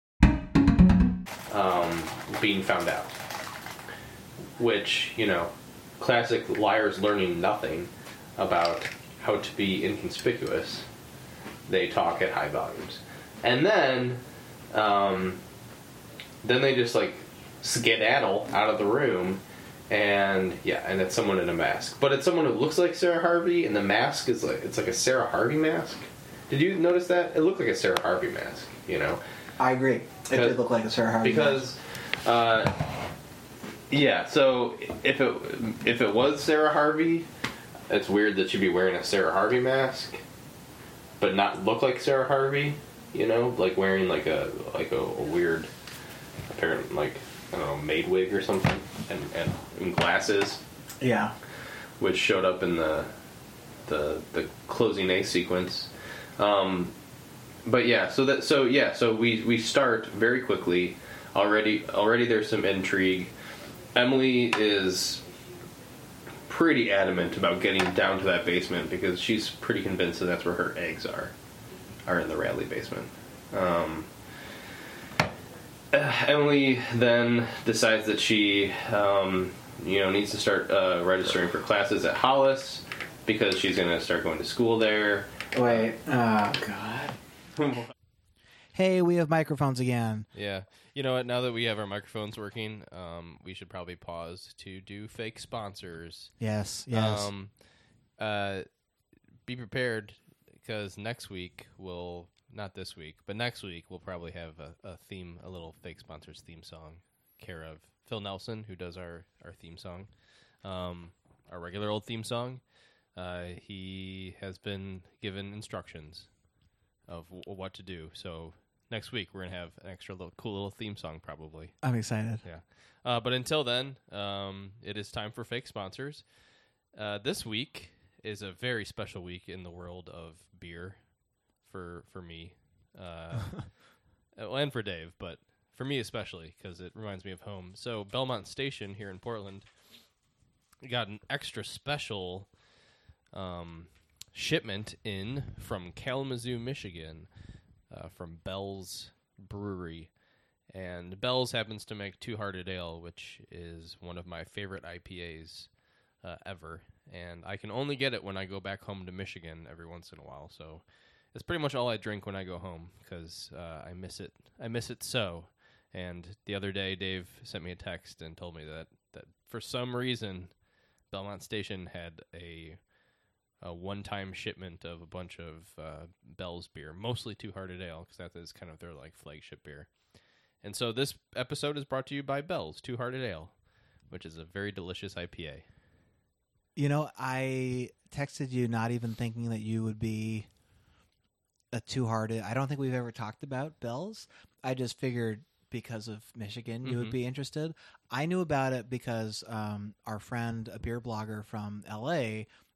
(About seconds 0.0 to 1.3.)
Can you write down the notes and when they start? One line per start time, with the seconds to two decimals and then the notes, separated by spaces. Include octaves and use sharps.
0.23 D#4
0.55 C#4
0.67 A#3
0.79 F#3
0.89 A#3
1.00 B3